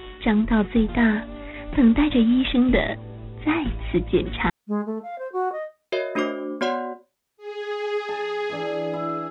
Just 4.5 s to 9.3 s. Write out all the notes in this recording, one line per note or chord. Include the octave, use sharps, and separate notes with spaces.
G#3
A3
F5
C5
F#4
D#5
F#4 A#4 C#5 D#5 E5
A3 D4 F#4 C5 D6
B3 F#4 C#5 D5 F#5 C6
G#4
A5
E3 D4
E4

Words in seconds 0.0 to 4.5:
张到最大，等待着医生的再次检查。